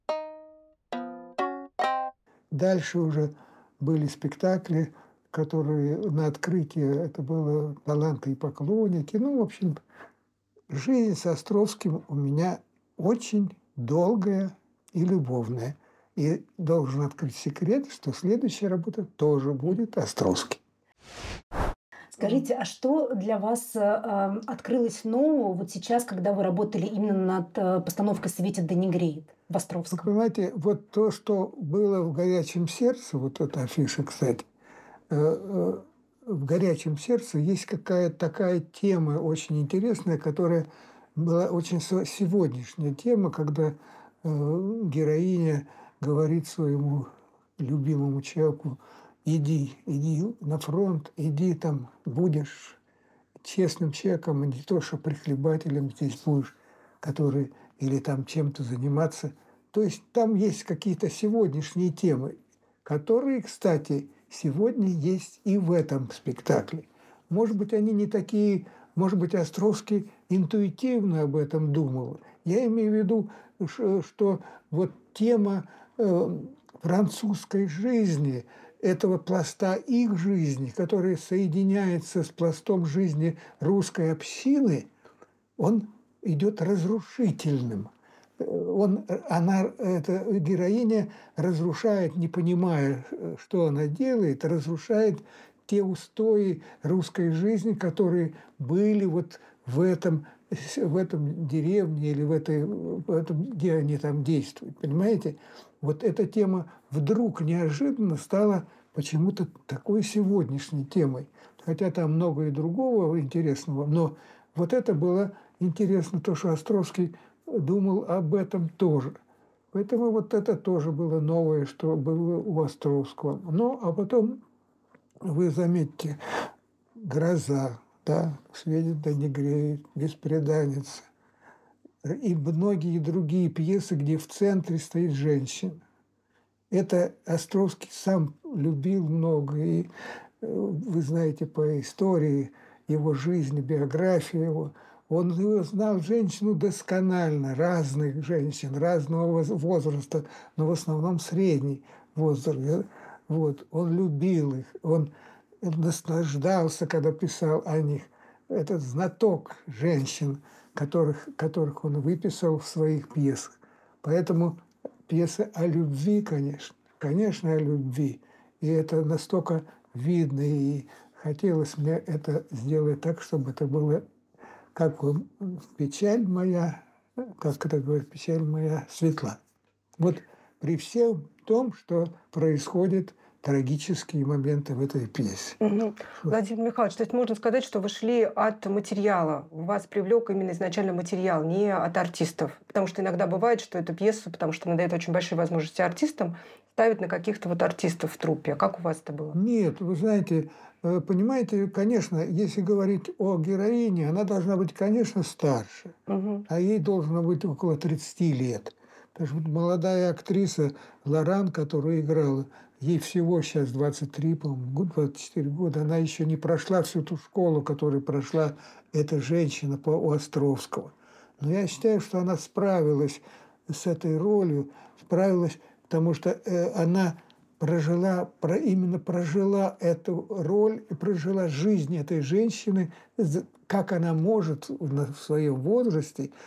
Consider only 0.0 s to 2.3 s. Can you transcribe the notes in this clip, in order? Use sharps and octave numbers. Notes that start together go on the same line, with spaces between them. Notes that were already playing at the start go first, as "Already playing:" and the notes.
D#4
F3 B3
C#4 F#4
C4 D#5 F#5